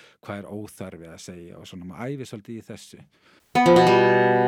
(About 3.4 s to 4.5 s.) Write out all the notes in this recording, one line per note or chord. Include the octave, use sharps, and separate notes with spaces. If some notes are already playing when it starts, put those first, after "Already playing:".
B3
F3
B2
G3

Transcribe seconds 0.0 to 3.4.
hvað er óþarfið að segja og svona maður æfi svolítið í þessu.